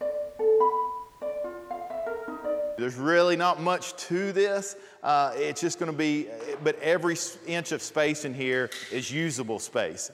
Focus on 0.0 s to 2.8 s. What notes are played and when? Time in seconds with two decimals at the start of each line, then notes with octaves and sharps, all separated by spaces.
0.01 D5
0.39 A4
0.60 B5
1.22 D5
1.44 F4
1.70 F5
1.90 E5
2.06 A#4
2.28 D#4
2.44 D5